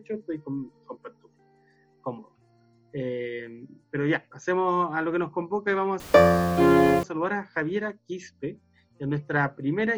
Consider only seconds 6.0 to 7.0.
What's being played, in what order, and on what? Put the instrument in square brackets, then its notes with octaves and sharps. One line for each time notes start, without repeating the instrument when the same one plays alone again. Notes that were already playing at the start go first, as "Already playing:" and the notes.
[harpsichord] F2 [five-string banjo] D5
[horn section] C#3 F4